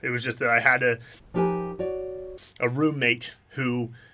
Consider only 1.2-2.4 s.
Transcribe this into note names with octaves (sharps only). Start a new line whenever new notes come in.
F3 D#4 G4 A#4 B4 G#5
F#4 C#5 D5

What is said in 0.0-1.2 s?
It was just that I had a,